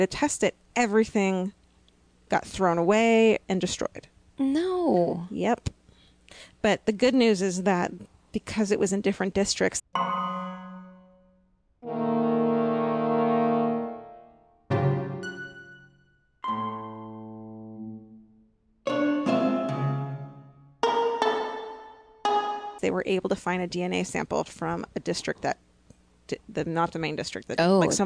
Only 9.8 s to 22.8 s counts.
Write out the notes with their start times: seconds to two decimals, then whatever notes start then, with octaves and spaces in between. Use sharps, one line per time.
9.95 F#3 A#5 C6 D#6
11.85 A#2 D#3 A3 A#3
14.70 G#2 C#3 F#3 F4 G4
15.23 F#6
16.44 A2 C6
18.87 D4 C#5
19.26 G#3 C4 F4 E5
19.69 C#3
20.83 A#4
21.22 A4
22.25 G#4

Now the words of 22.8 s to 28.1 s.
they were able to find a DNA sample from a district that, the not the main district. That, Oh. like so,